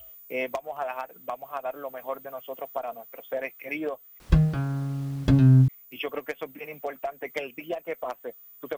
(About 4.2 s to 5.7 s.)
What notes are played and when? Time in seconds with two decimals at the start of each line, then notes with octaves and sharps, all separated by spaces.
4.32 D#3
4.53 C#3
5.28 C#3
5.38 C3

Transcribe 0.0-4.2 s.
Eh, vamos a dejar, vamos a dar lo mejor de nosotros para nuestros seres queridos.